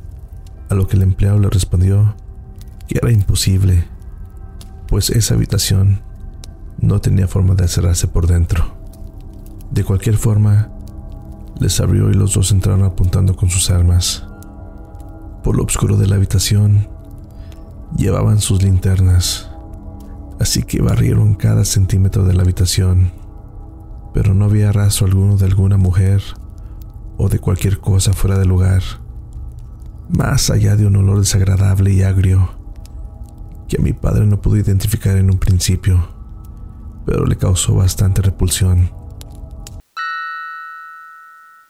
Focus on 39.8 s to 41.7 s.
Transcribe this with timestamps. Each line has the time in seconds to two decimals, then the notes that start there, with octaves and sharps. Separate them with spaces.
39.97 E6 F#6 A#6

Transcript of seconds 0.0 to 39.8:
a lo que el empleado le respondió que era imposible, pues esa habitación no tenía forma de cerrarse por dentro. De cualquier forma, les abrió y los dos entraron apuntando con sus armas. Por lo oscuro de la habitación, llevaban sus linternas, así que barrieron cada centímetro de la habitación, pero no había rastro alguno de alguna mujer o de cualquier cosa fuera de lugar, más allá de un olor desagradable y agrio que mi padre no pudo identificar en un principio, pero le causó bastante repulsión.